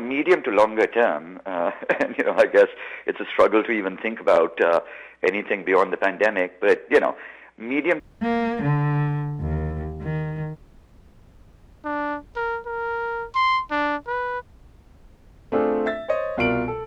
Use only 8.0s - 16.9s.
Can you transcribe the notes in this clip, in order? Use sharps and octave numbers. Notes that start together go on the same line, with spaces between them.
A#3
D3
D#2
D#3
D4
A#4
A#4
C6
D4
B4
A3 C4 D4 F4 G#4 A4
E5 A6
C5 C#5 D#5
C2 B2 F4 A#4 D7 F#7
A4